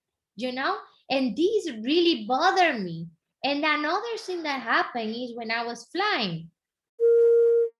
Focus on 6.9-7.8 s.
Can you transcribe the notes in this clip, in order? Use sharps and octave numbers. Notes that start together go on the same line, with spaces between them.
A#4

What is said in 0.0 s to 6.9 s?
you know? And these really bother me. And another thing that happened is when i was flying